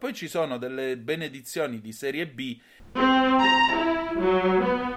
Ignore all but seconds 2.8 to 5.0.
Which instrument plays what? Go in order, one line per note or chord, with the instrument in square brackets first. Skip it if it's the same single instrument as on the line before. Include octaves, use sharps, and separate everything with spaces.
[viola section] C4
A#5
E4
F#3
B3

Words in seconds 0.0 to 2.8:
Poi ci sono delle benedizioni di serie B